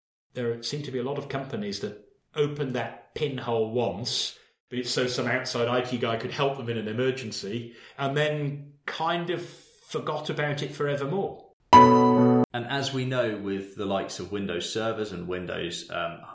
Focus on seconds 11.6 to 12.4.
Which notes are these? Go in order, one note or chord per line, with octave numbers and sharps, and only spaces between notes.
B2 B3 A4 C#5 B5
B2 B3 A4 C#5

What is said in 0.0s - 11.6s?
There seem to be a lot of companies that open that pinhole once, but it's so some outside IT guy could help them in an emergency and then kind of forgot about it forevermore.